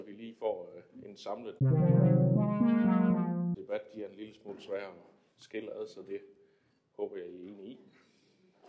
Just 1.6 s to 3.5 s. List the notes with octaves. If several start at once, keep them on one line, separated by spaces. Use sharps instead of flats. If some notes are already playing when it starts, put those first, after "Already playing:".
C3
D#3
F3
C3
F#3
G#3
G#3
A#3
G#3
F#3
G#3
F3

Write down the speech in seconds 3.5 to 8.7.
debat, de er en lille smule sværere skille ad, så det håber jeg, I er enige i.